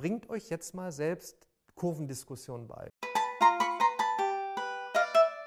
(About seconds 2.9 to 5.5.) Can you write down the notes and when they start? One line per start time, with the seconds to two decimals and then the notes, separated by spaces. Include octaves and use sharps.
3.03 B4
3.15 A5 B5
3.41 F4 A#5 C6
3.60 B5 C#6
3.80 B4 A#5 C6
3.99 A5 B5
4.19 G4
4.57 B4
4.95 D5 D#5 F5
5.15 E5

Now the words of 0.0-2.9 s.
Bringt euch jetzt mal selbst Kurvendiskussionen bei.